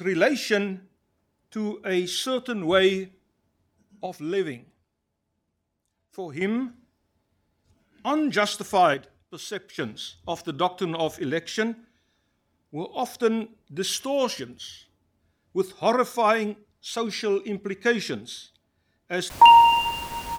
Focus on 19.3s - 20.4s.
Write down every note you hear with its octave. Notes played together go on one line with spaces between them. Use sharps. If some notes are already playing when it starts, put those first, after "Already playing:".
A#5 F7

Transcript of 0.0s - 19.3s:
relation to a certain way of living. For him, unjustified perceptions of the doctrine of election were often distortions with horrifying social implications as